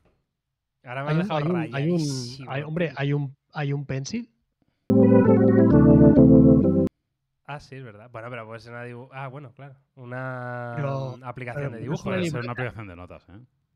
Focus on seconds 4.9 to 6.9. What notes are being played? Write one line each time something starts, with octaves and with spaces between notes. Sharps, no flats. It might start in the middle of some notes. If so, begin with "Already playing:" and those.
Already playing: A2 G3 C4
B4
A2 G3 C4 A4
F#4
F#4
E4
D2 C3 E3 A3 D4
D2 C3 E3 A3 C4
F#2 E3 G3 C4